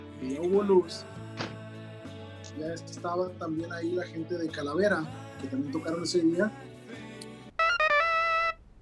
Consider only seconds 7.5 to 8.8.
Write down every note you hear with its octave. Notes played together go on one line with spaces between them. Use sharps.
E5
F6
D#5
D5
E5